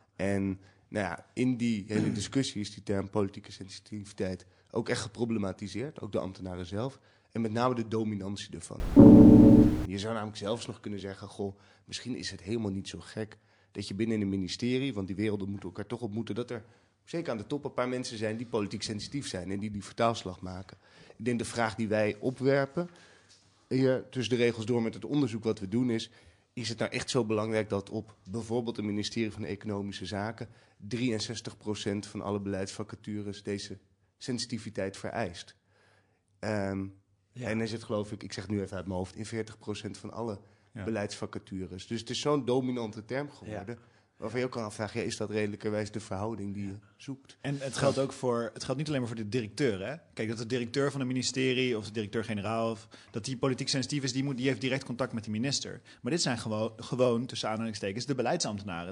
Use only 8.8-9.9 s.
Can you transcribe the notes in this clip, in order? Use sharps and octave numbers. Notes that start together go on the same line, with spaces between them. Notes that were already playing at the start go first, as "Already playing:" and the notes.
B1 A2 F#3 B3 D4